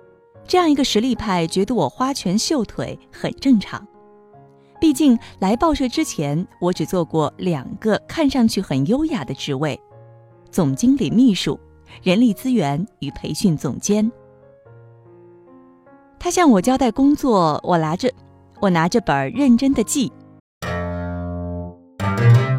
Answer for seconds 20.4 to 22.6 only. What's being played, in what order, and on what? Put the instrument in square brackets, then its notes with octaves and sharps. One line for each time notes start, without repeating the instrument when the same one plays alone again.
[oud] F2
G2
A#2
A#2
C3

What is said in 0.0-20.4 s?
这样一个实力派觉得我花拳绣腿很正常，毕竟来报社之前，我只做过两个看上去很优雅的职位：总经理秘书、人力资源与培训总监。他向我交代工作，我拿着我拿着本认真的记，